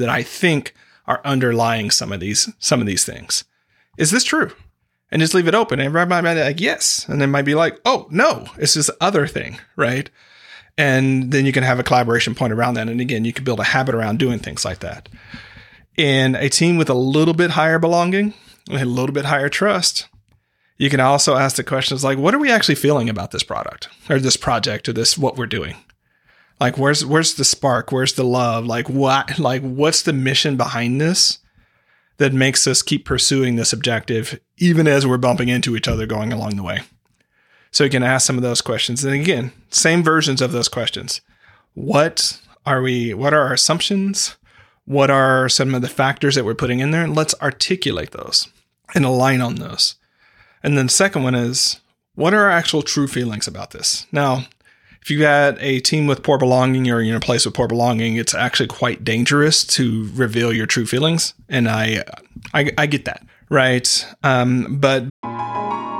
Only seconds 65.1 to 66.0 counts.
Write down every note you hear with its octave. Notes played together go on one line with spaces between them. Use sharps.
A#2 G#5 B5
G#5 B5
G#3 G#5 B5
A#5 C#6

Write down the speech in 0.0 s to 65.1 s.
that I think are underlying some of these some of these things. Is this true? And just leave it open. And everybody might be like, yes. And then might be like, oh no, it's this other thing, right? And then you can have a collaboration point around that. And again, you can build a habit around doing things like that in a team with a little bit higher belonging, a little bit higher trust, you can also ask the questions like, what are we actually feeling about this product or this project or this, what we're doing? Like, where's, where's the spark? Where's the love? Like, what, like, what's the mission behind this that makes us keep pursuing this objective, even as we're bumping into each other going along the way? So you can ask some of those questions. And again, same versions of those questions. What are we, what are our assumptions? What are some of the factors that we're putting in there and let's articulate those and align on those. And then the second one is what are our actual true feelings about this? Now, if you've got a team with poor belonging or you're in a place with poor belonging, it's actually quite dangerous to reveal your true feelings. And I, I, I get that right? Um, but